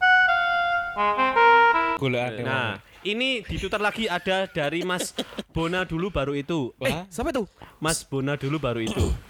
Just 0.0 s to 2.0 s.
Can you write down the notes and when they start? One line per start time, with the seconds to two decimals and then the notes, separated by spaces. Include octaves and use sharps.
0.02 F#5
0.28 F5
0.97 G#3
1.17 C4
1.36 A#4
1.74 E4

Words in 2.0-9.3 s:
Golek golek Nah, ini di Twitter lagi ada dari Mas Bona dulu baru itu. Wah. Sampai tuh. Mas Bona dulu baru itu.